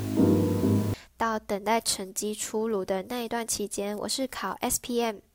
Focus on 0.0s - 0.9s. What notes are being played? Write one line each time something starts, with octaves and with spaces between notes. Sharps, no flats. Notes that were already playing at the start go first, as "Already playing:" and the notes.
Already playing: G#1
G2 F3 A#3 D#4
G#1